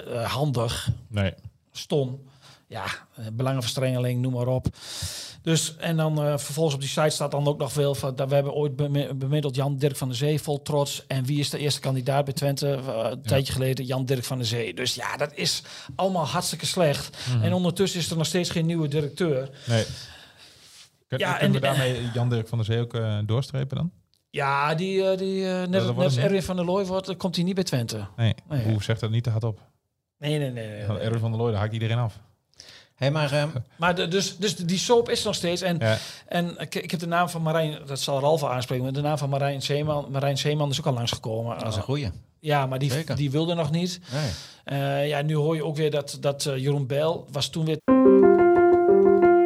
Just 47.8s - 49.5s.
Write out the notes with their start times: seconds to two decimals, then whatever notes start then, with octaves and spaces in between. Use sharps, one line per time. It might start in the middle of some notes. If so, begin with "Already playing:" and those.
47.88 C4
48.05 G3
48.23 F4
48.38 F4
48.56 F4
48.72 F4
48.88 G3
49.05 F4
49.22 F4